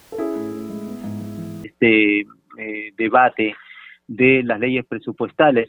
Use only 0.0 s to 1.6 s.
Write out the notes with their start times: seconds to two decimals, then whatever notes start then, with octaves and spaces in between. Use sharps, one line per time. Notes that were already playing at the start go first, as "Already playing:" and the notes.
0.12 A4
0.18 C#4 E4 G#4
0.36 A2
0.52 A2
0.70 G#3
0.87 B3
1.04 G#2
1.21 G#2
1.37 E3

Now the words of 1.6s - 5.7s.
este eh, debate de las leyes presupuestales.